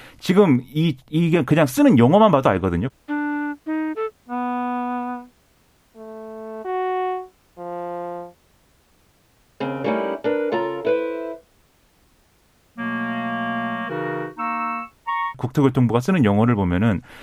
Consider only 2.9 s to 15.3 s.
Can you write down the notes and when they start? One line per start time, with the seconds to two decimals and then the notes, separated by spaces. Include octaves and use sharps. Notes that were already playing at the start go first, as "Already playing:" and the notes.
3.08 D4
3.66 D#4
3.96 A4
4.28 B3
5.96 A3
6.65 F#4
7.58 F3
9.60 D#2 C#3 C4
9.84 G3 A3 A#3 C#4 D#4 E4
10.24 D4 A#4 B4
10.52 C#3 F4 A4 A#4 A#5
10.85 E4 B4 C5
12.76 B2 F#3 A3 A#3
13.89 C#3 E3 D#4 F#4 A#4
14.38 A#3 D#4 C#6 E6
15.07 A#5 C#6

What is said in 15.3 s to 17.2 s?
국토교통부가 쓰는 용어를 보면은